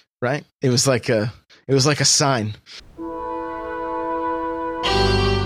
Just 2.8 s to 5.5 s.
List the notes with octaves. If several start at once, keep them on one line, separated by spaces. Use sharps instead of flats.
A3 E4 B4
G1 F#3 G4